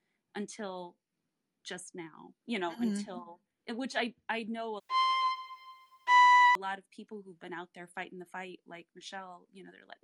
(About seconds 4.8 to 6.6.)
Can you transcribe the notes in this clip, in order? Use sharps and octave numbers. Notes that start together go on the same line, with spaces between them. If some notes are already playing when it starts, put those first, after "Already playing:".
C6
B5